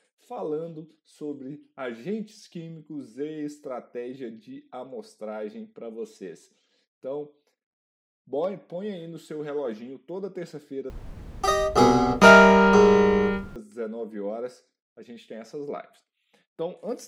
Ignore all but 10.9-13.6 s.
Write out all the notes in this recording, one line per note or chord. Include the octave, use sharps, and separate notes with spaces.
G4 D#5
C2 B2 G#4
G3 A#4 D#5 E5 G#5 F6
G#2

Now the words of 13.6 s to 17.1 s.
às 19 horas, a gente tem essas lives. Então, antes